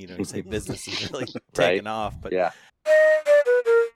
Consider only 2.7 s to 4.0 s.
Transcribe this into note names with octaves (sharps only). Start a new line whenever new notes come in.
D#5
D5
B4
A#4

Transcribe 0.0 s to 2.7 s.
You know, you say business is really taking off, but yeah.